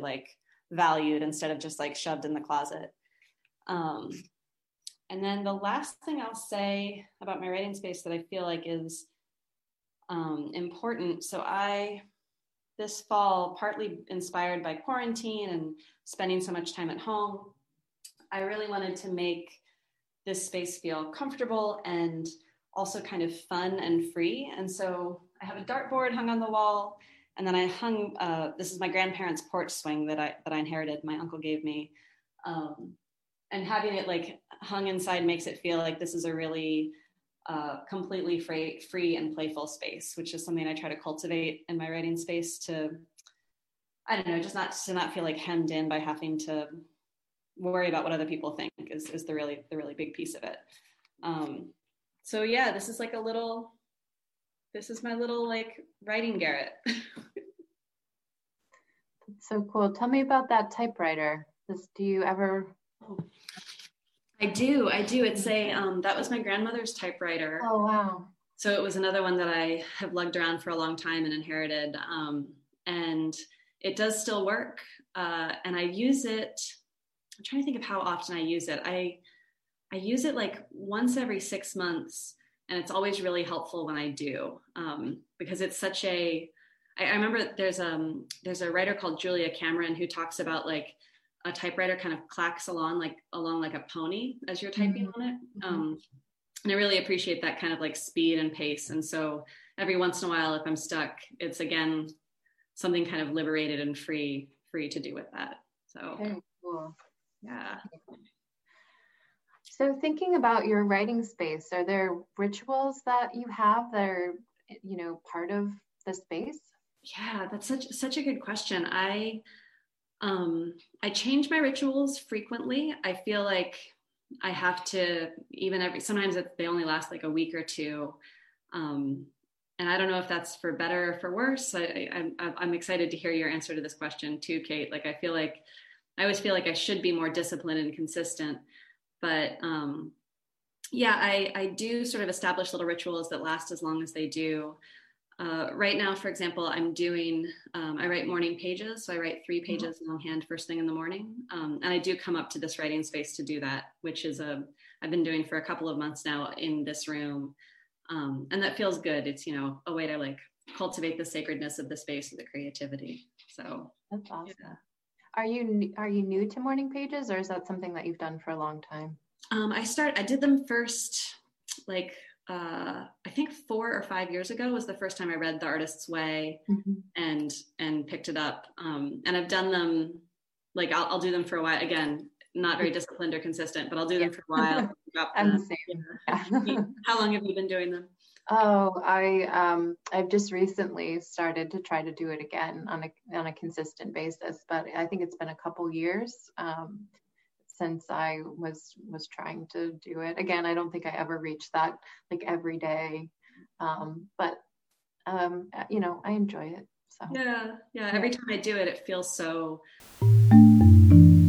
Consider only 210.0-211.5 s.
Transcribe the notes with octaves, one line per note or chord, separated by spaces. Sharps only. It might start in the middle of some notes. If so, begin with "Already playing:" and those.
A2
A3 D4
F#2
E3 D4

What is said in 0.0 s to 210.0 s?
like valued instead of just like shoved in the closet. Um, and then the last thing I'll say about my writing space that I feel like is um, important. So I, this fall, partly inspired by quarantine and spending so much time at home, I really wanted to make this space feel comfortable and also kind of fun and free. And so I have a dartboard hung on the wall, and then I hung. Uh, this is my grandparents' porch swing that I that I inherited. My uncle gave me, um, and having it like hung inside makes it feel like this is a really uh, completely free, free and playful space, which is something I try to cultivate in my writing space to, I don't know, just not to not feel like hemmed in by having to worry about what other people think is, is the really the really big piece of it. Um, so yeah, this is like a little, this is my little like writing garret. so cool. Tell me about that typewriter. This, do you ever I do. I do. It's a um, that was my grandmother's typewriter. Oh wow. so it was another one that I have lugged around for a long time and inherited. Um, and it does still work. Uh, and I use it. I'm trying to think of how often I use it. I I use it like once every six months, and it's always really helpful when I do um, because it's such a. I, I remember there's um there's a writer called Julia Cameron who talks about like a typewriter kind of clacks along like along like a pony as you're typing mm-hmm. on it. Mm-hmm. Um, and I really appreciate that kind of like speed and pace. And so every once in a while, if I'm stuck, it's again something kind of liberated and free, free to do with that. So Very cool. Yeah. So thinking about your writing space, are there rituals that you have that are, you know, part of the space? Yeah, that's such such a good question. I um I change my rituals frequently. I feel like I have to even every sometimes they only last like a week or two. Um, and I don't know if that's for better or for worse. I, I'm excited to hear your answer to this question too, Kate. Like I feel like I always feel like I should be more disciplined and consistent, but um, yeah, I, I do sort of establish little rituals that last as long as they do. Uh, right now, for example, I'm doing, um, I write morning pages. So I write three mm-hmm. pages mm-hmm. longhand first thing in the morning. Um, and I do come up to this writing space to do that, which is a, I've been doing for a couple of months now in this room. Um, and that feels good. It's, you know, a way to like cultivate the sacredness of the space of the creativity. So that's awesome. Yeah. Are you, are you new to morning pages or is that something that you've done for a long time? Um, I start, I did them first like uh, I think four or five years ago was the first time I read The Artist's Way mm-hmm. and and picked it up. Um, and I've done them like I'll, I'll, do them for a while. Again, not very disciplined or consistent, but I'll do them for a while. I'm the same. Yeah. How long have you been doing them? Oh, I um, I've just recently started to try to do it again on a on a consistent basis, but I think it's been a couple years. Um, since I was was trying to do it. Again, I don't think I ever reached that like every day, um, but um, you know, I enjoy it. So yeah, yeah. Every time I do it, it feels so